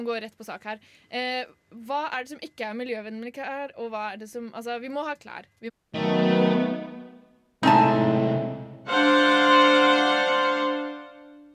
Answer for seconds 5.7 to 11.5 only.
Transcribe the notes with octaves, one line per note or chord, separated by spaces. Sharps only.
D#3 F#3 A3 B3
A2 C3 G#3 C4 D#4 E5 G#5 A5
D4 C5 F5 F#5